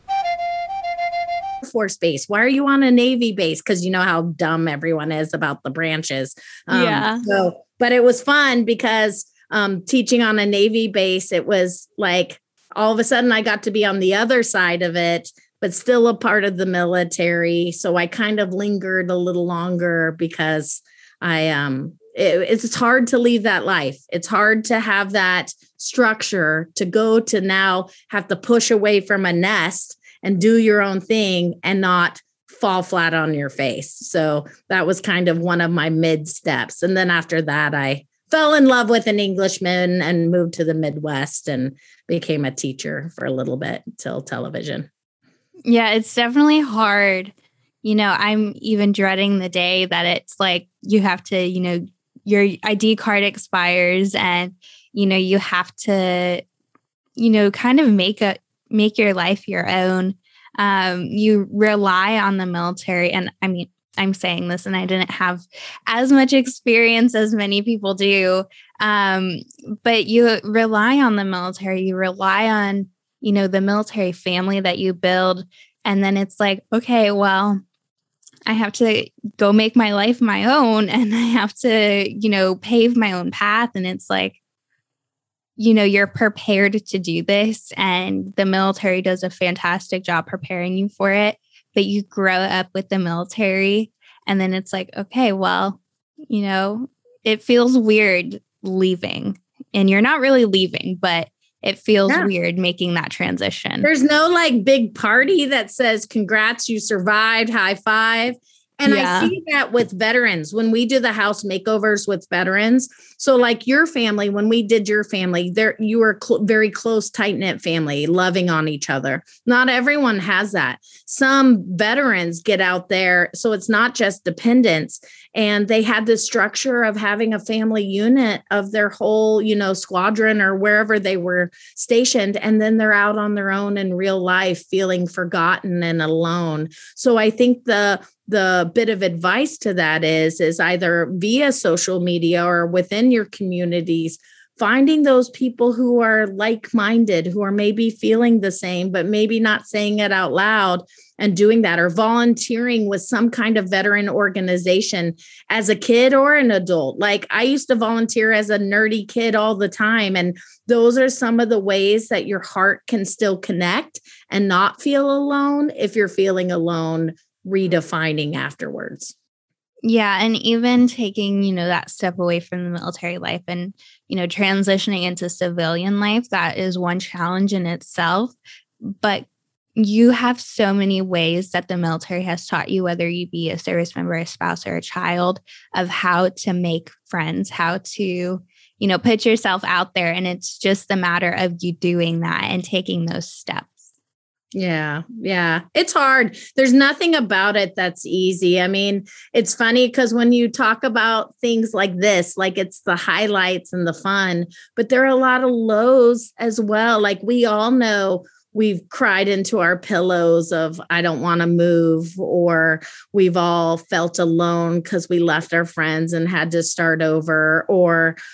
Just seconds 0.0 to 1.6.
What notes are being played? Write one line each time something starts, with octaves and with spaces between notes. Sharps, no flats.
G5
F5
F5
G5
F5
F5
F5
F5
G5